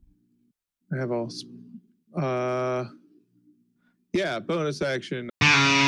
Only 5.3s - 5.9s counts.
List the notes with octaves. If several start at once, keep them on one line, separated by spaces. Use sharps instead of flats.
D3
C#3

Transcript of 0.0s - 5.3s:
I have all. Sp- Uh, yeah, bonus action.